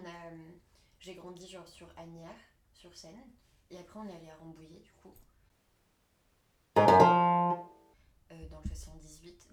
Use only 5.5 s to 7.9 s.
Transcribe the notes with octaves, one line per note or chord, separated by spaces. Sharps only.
G#2
F#2
F3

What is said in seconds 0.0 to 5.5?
on a. euh, J'ai grandi genre sur Agnières, sur Seine, et après on est allé à Rambouillet, du coup,